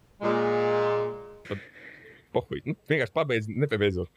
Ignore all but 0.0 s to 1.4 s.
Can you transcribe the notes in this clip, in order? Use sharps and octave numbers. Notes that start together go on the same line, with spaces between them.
A#2 G#3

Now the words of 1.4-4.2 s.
pat pohuj. Nu, vienkārši pabeidz, nepabeidzot